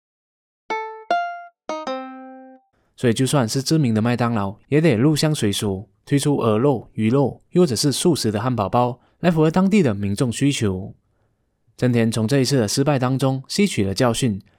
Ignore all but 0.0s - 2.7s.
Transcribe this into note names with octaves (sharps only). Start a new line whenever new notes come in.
A4
F5
D#4
C4